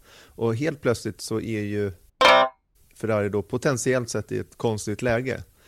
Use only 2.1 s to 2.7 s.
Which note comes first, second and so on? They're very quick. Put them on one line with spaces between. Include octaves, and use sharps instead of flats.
C4 G3 C3